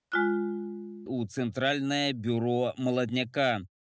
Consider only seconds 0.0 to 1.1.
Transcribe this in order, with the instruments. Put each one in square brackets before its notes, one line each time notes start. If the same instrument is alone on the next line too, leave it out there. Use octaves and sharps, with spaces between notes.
[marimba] G#3 F4 F#6